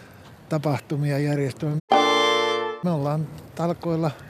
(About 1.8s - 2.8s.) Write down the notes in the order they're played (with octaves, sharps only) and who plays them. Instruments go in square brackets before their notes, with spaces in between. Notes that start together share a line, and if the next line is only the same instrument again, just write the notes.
[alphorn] A#2 [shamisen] D4 G5 [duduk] A4 [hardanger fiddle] C6 D6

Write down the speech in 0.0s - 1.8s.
tapahtumia järjestämällä.